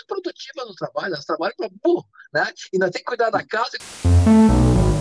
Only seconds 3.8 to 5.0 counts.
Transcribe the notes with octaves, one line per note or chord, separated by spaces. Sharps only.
F2
A3
B1
G#1